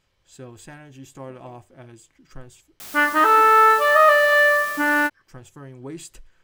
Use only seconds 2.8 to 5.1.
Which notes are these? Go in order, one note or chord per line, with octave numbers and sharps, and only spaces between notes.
D4
D#4
A4
D5
D#5
D5
D4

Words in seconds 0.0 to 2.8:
So Sanergy started off as trans-